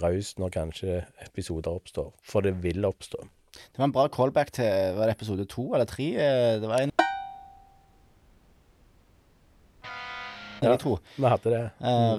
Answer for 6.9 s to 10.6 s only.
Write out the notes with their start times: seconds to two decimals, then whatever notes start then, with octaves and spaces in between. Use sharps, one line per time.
6.99 F#5 G5 A#5
9.84 G#2 B3 F5